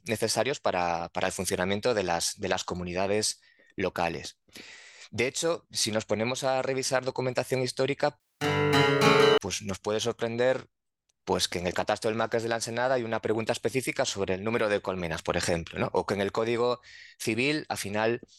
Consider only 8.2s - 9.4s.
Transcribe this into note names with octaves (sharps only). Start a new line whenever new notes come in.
G2 D3
C#3 D#5 B5
F#2 G#3 A3
D#4 B5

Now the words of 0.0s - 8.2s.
necesarios para, para el funcionamiento de las, de las comunidades locales. De hecho, si nos ponemos a revisar documentación histórica,